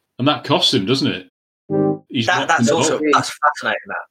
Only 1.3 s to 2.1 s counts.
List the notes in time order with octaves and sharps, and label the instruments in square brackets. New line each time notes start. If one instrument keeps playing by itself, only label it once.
[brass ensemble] G#2 D#3 G3 C4 G4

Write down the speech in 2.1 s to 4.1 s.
He's that, that's also rolled. that's fascinating that